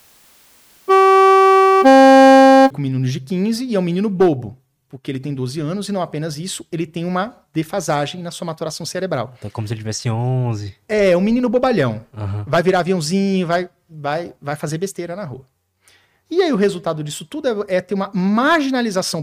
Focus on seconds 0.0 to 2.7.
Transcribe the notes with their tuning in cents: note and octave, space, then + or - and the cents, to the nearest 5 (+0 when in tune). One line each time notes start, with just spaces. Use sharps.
G4 -35
C4 +40